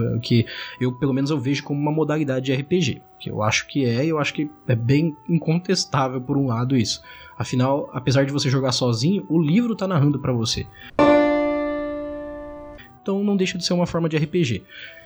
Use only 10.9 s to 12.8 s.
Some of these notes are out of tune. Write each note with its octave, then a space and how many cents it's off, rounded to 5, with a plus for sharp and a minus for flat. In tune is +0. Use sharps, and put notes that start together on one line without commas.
D4 +0 F4 +0 D5 +0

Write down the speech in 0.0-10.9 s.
que eu pelo menos eu vejo como uma modalidade de RPG, que eu acho que é, e eu acho que é bem incontestável por um lado isso. Afinal, apesar de você jogar sozinho, o livro está narrando para você.